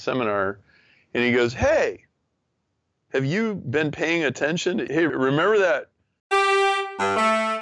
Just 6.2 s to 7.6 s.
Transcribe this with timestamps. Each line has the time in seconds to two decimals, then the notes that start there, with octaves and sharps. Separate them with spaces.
6.32 G4
7.00 G2
7.17 A3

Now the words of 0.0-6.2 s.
seminar, and he goes, "Hey, have you been paying attention? Hey, remember that